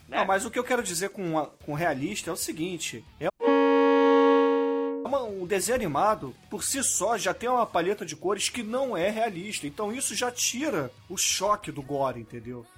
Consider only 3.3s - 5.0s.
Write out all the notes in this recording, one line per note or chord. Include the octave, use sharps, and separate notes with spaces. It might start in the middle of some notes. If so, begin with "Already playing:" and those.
C#4 A#4